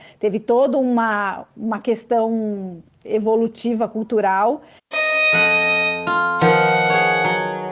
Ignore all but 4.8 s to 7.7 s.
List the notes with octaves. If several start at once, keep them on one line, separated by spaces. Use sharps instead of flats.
D#5
F2 F#5
F4
D#3 F3 B3 F#5
G#4 C#5
F#3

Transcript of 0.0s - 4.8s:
teve toda uma, uma questão evolutiva cultural